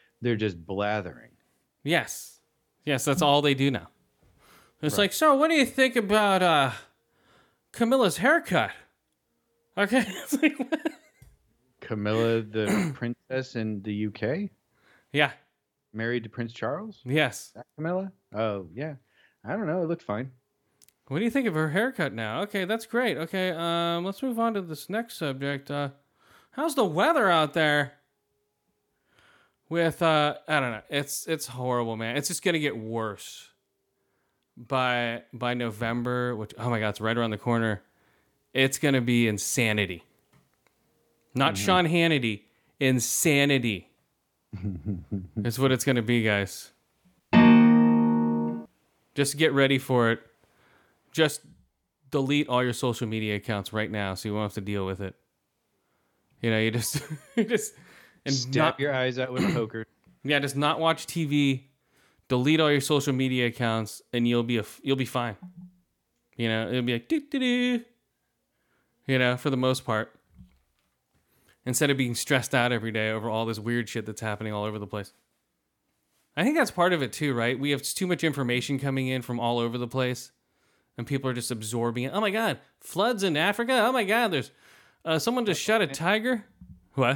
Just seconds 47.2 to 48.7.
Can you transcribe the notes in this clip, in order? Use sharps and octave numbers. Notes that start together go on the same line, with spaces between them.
D#3 F3 A#3 F#4 D#5 A5